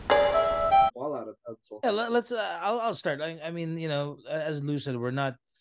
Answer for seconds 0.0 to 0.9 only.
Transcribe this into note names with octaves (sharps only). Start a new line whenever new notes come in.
G#4 D5
E5
G5